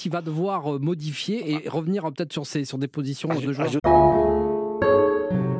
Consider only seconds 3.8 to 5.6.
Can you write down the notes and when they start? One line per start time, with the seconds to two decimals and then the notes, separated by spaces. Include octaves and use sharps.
3.84 D2 G#3 F4 E5 F5 G#5
4.12 A3 G#4
4.82 D#4 G#4 A4 C#5
5.30 C3 F#3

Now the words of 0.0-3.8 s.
il va devoir modifier et revenir peut-être sur, ses, sur des positions ah, je, ah,